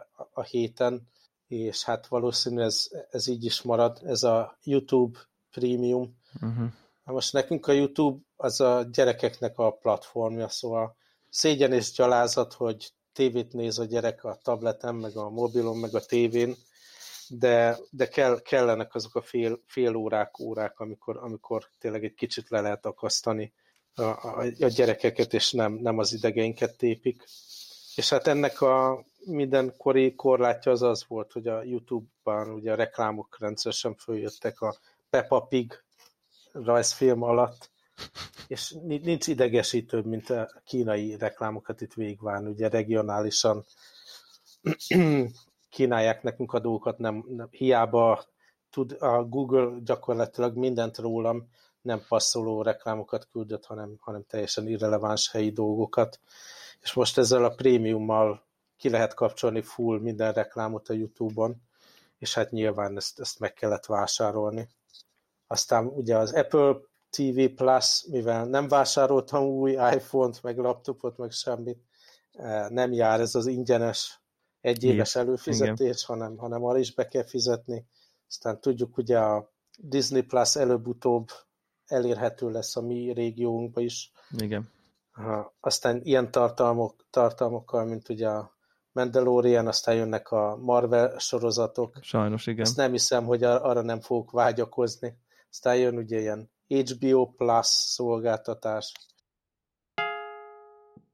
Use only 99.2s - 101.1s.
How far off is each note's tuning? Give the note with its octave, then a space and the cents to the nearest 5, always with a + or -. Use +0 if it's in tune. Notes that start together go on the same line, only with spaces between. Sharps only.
G#4 +10 F5 +0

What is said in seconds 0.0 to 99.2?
a héten, és hát valószínű ez, ez így is marad, ez a YouTube Premium. Uh-huh. Na most nekünk a YouTube az a gyerekeknek a platformja, szóval szégyen és gyalázat, hogy tévét néz a gyerek a tableten, meg a mobilon, meg a tévén, de, de kell, kellenek azok a fél, fél órák, órák, amikor, amikor tényleg egy kicsit le lehet akasztani a, a, a gyerekeket, és nem, nem az idegeinket tépik. És hát ennek a mindenkori korlátja az az volt, hogy a YouTube-ban ugye a reklámok rendszeresen följöttek a Peppa Pig rajzfilm alatt, és ni- nincs idegesítőbb, mint a kínai reklámokat itt végigvárni, ugye regionálisan kínálják nekünk a dolgokat, nem, nem, hiába tud a Google gyakorlatilag mindent rólam, nem passzoló reklámokat küldött, hanem, hanem teljesen irreleváns helyi dolgokat. És most ezzel a prémiummal ki lehet kapcsolni full minden reklámot a YouTube-on, és hát nyilván ezt, ezt meg kellett vásárolni. Aztán ugye az Apple TV Plus, mivel nem vásároltam új iPhone-t, meg laptopot, meg semmit, eh, nem jár ez az ingyenes egyéves Igen. előfizetés, hanem, hanem arra is be kell fizetni. Aztán tudjuk, ugye a Disney Plus előbb-utóbb elérhető lesz a mi régiónkba is. Igen. Aztán ilyen tartalmok, tartalmokkal, mint ugye a Mandalorian, aztán jönnek a Marvel sorozatok. Sajnos, igen. Azt nem hiszem, hogy arra nem fogok vágyakozni. Aztán jön ugye ilyen HBO Plus szolgáltatás,